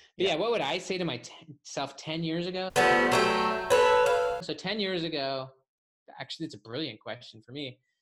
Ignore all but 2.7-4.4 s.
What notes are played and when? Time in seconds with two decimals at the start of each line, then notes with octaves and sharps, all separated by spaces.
2.76 F3 G3 A3 B3
3.12 F#3 A3 G5
3.70 A4 B4 C#5
4.06 F5